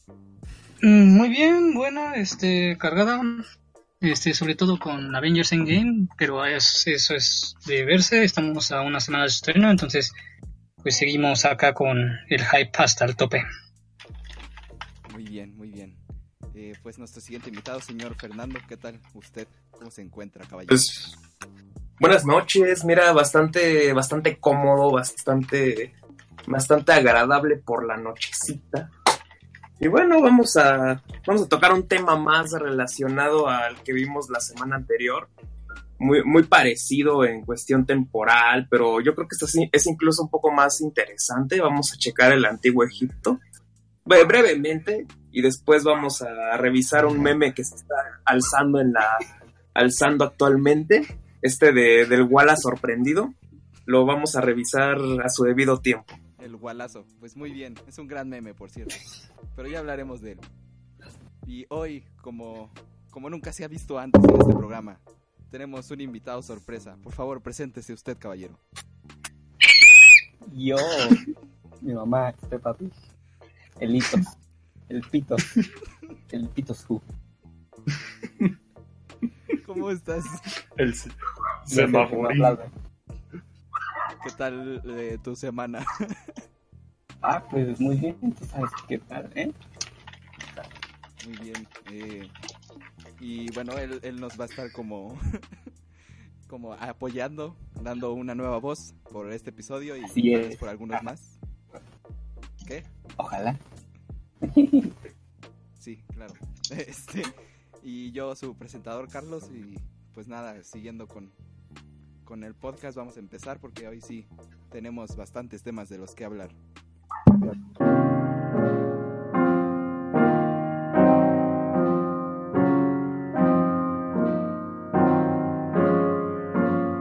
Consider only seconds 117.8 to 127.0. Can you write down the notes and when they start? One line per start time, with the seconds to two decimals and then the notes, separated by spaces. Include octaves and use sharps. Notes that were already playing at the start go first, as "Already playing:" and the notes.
Already playing: C3 D#3 A#3 C#4 F4
118.53 A#2 G#3 C#4 F4
119.33 F3 C4 F4
120.14 D#3 A#3 F4
120.94 D#3 F#3 C4 D#4
121.73 F3 C4 F4
122.53 C#3 F#3 C#4 F4
123.34 F3 C4 D#4
124.14 F3 A#3 D#4
124.93 D#3 F#3 C4 F4
125.73 F3 G#3 C#4 F4
126.54 F3 A#3 C#4 F4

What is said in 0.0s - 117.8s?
Mm, Muy bien, buena, este, cargada, este, sobre todo con Avengers Endgame, pero es- eso es de verse, estamos a una semana de estreno, entonces, pues seguimos acá con el hype hasta el tope. Muy bien, muy bien. Eh, pues nuestro siguiente invitado, señor Fernando, ¿qué tal usted? ¿Cómo se encuentra, caballero? Pues buenas noches, mira, bastante, bastante cómodo, bastante, bastante agradable por la nochecita. Y bueno, vamos a, vamos a tocar un tema más relacionado al que vimos la semana anterior. Muy, muy parecido en cuestión temporal, pero yo creo que es incluso un poco más interesante. Vamos a checar el antiguo Egipto bre- brevemente y después vamos a revisar un meme que se está alzando en la alzando actualmente este de, del Walla sorprendido. Lo vamos a revisar a su debido tiempo. El gualazo. Pues muy bien, es un gran meme, por cierto. Pero ya hablaremos de él. Y hoy, como, como nunca se ha visto antes en este programa, tenemos un invitado sorpresa. Por favor, preséntese usted, caballero. Yo, mi mamá, este papi, el hito, el pito, el pito su. ¿Cómo estás? El semaforín. ¿Qué tal eh, tu semana? Ah, pues muy bien, tú sabes qué tal, ¿eh? Muy bien. eh, y bueno, él, él nos va a estar como, como apoyando, dando una nueva voz por este episodio y Así tal vez es. por algunos más. ¿Qué? Ojalá. Sí, claro. Este, y yo, su presentador Carlos, y pues nada, siguiendo con, con el podcast, vamos a empezar porque hoy sí tenemos bastantes temas de los que hablar.